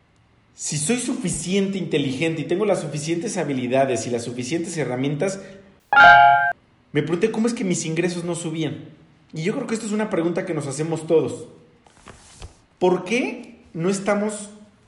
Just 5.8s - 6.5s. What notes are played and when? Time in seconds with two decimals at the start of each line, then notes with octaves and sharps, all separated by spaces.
5.93 G#5
5.96 F6
6.00 G6
6.04 F5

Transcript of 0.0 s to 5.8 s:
si soy suficiente inteligente y tengo las suficientes habilidades y las suficientes herramientas,